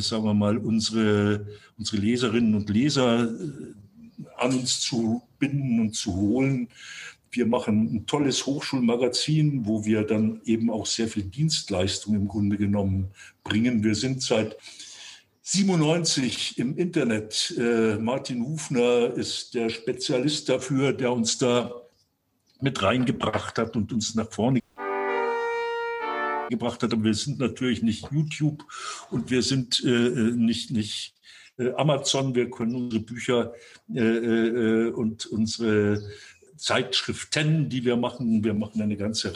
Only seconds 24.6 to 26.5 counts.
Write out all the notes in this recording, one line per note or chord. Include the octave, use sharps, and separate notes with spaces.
B3 D4 G4
A#4
A#3 D4 F#4 A4